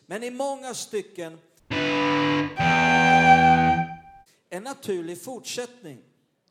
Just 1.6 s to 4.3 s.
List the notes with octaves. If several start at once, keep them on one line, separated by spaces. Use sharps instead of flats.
D3 B4
E2 G5